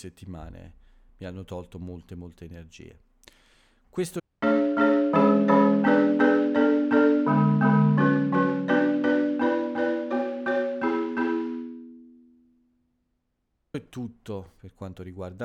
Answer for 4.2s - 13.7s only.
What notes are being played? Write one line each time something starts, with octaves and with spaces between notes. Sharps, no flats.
A3 D4 G#4 C#5
A3 D4 G#4 C#5
E3 G#3 C#4 G#4 C#5
E3 G#3 C#4 G#4 C#5
B3 D4 G#4 B4 D5
B3 D4 G#4 B4 D5
B3 D4 A4 D5
B3 D4 A4 D5
D3 G#3 B3
D3 G#3 B3
F#3 C#4 F#4 B4
F#3 C#4 F#4 B4
B3 D4 F#4 B4 D5
B3 D4 F#4 B4 D5
B3 E4 B4 D5
B3 E4 B4 D5
B3 F#4 C#5
B3 F#4 C#5
B3 E4 G#4
B3 E4 G#4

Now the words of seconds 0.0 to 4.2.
settimane mi hanno tolto molte molte energie. Questo